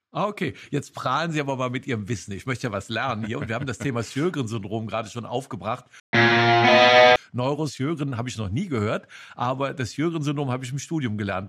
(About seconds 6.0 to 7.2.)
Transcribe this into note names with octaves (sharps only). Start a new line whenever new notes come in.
A#2
B3 D#5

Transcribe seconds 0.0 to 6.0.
Ah, okay. Jetzt prahlen Sie aber mal mit Ihrem Wissen. Ich möchte ja was lernen hier. Und wir haben das Thema Sjögren-Syndrom gerade schon aufgebracht.